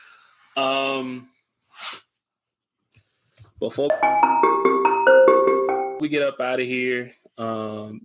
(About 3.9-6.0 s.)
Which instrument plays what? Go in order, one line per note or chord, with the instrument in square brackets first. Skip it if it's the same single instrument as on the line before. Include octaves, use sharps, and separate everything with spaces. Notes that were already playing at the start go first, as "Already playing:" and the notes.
Already playing: [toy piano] D#5
G#5
A#5
G4
G4
A#5
C5
G4
G4
G5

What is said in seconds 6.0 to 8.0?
we get up out of here, um,